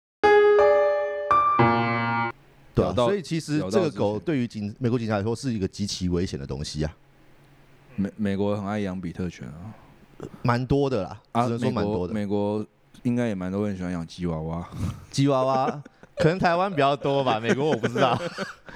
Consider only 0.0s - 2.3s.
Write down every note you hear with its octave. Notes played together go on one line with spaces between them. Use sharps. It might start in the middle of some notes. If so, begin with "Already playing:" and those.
G#4
D5
D6
A#2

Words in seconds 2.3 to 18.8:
对啊所以其实这个狗对于警美国警察来说是一个极其危险的东西啊，美美国很爱养比特犬啊，蛮多的啦，啊，只能说蛮多的。美国应该也蛮多人喜欢养吉娃娃，吉娃娃，可能台湾比较多吧，美国我不知道。